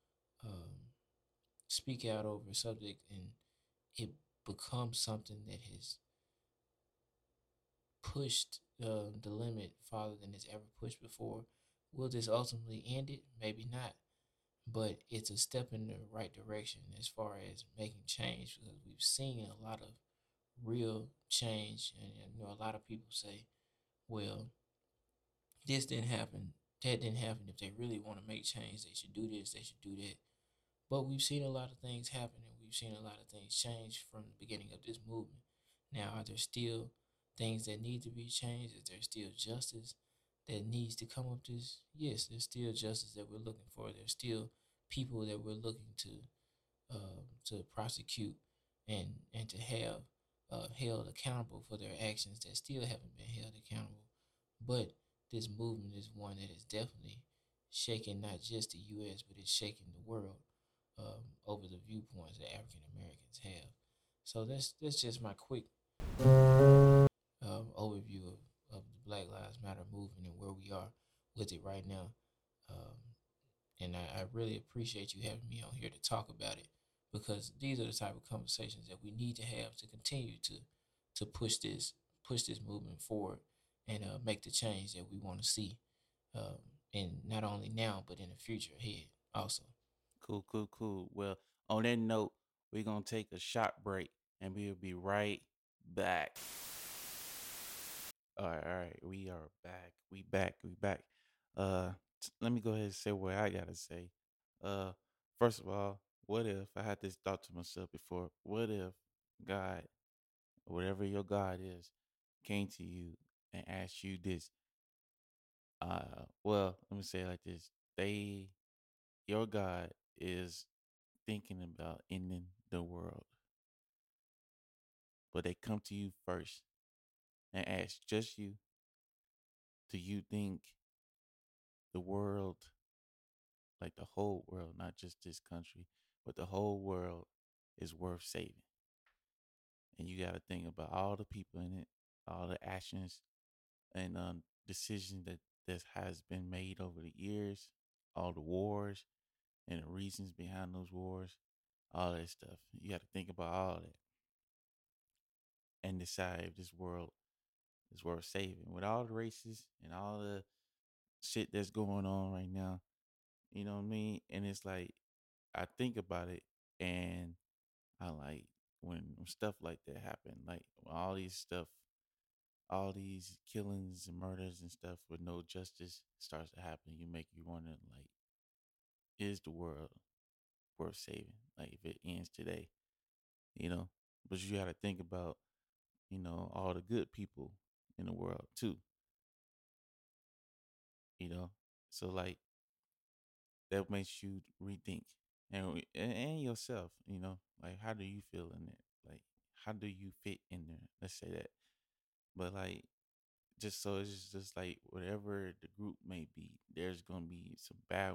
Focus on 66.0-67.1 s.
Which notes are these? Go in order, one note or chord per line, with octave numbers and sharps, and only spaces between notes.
C3
C#3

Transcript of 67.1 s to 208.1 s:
um, overview of, of the Black Lives Matter movement and where we are with it right now. Um, and I, I really appreciate you having me on here to talk about it because these are the type of conversations that we need to have to continue to to push this push this movement forward and uh, make the change that we want to see um, in not only now but in the future ahead also. Cool, cool, cool. Well, on that note, we're gonna take a shot break and we'll be right back. All right, all right, we are back. We back. We back. Uh, t- let me go ahead and say what I gotta say. Uh, first of all, what if I had this thought to myself before? What if God, whatever your God is, came to you and asked you this? Uh, well, let me say it like this: They, your God, is thinking about ending the world, but they come to you first and ask just you. Do you think the world, like the whole world, not just this country, but the whole world, is worth saving? And you got to think about all the people in it, all the actions and um, decisions that that has been made over the years, all the wars and the reasons behind those wars, all that stuff. You got to think about all that and decide if this world is worth saving. With all the races and all the shit that's going on right now, you know what I mean? And it's like I think about it and I like when stuff like that happen, like all these stuff, all these killings and murders and stuff with no justice starts to happen, you make you wonder like, is the world worth saving? Like if it ends today, you know? But you gotta think about, you know, all the good people in the world too. You know? So like that makes you rethink and and yourself, you know, like how do you feel in it? Like how do you fit in there? Let's say that. But like just so it's just like whatever the group may be, there's gonna be some bad